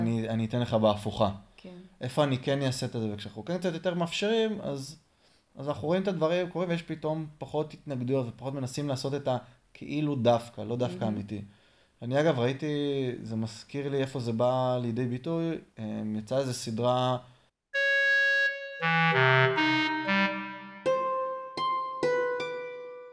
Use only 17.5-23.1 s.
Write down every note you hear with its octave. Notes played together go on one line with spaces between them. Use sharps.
C#5
E3
C3
D#4
G3
C5
C6
B4
D6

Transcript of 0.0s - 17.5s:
אני, אני אתן לך בהפוכה. כן. איפה אני כן אעשה את זה, וכשאנחנו כן קצת יותר מאפשרים, אז, אז אנחנו רואים את הדברים קורים, ויש פתאום פחות התנגדויות ופחות מנסים לעשות את הכאילו דווקא, לא דווקא Mhm. אמיתי. אני אגב ראיתי, זה מזכיר לי איפה זה בא לידי ביטוי, אה, יצאה איזו סדרה,